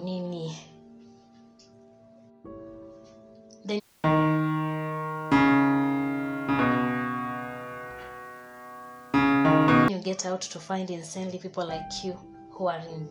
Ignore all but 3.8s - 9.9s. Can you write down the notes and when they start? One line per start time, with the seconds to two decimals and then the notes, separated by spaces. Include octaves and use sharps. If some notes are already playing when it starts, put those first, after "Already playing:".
4.04 D#3
5.32 C#3
6.48 C#3
6.59 B2
9.14 C#3
9.45 D#3
9.68 B2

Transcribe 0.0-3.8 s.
nini? Then